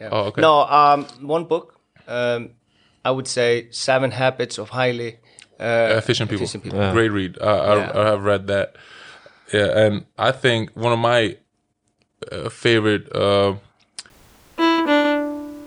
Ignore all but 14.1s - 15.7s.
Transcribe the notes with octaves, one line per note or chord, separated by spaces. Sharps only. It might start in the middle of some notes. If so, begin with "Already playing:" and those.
E4
D4